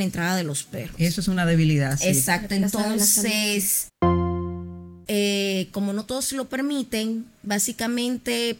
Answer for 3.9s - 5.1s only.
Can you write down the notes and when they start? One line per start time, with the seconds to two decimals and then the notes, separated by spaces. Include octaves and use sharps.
4.02 F2 F3 F4 C6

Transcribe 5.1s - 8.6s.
eh, como no todos lo permiten, básicamente,